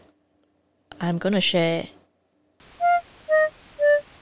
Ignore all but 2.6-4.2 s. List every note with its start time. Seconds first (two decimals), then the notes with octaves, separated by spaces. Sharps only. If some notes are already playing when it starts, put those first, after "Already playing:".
2.81 F5
3.29 D#5
3.80 D5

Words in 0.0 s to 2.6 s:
I'm gonna share